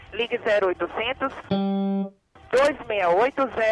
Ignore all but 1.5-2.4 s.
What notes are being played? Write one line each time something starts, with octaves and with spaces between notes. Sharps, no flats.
G3